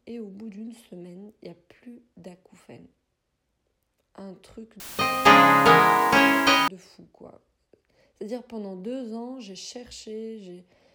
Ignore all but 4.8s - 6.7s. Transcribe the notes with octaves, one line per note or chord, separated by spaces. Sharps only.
C4 D#5
C#3 F3 G#3 D4 D#4 G#4
E3 G#3 B3 A#4
C#4 E4 C5 C#5
B4 C#5 D#5 G5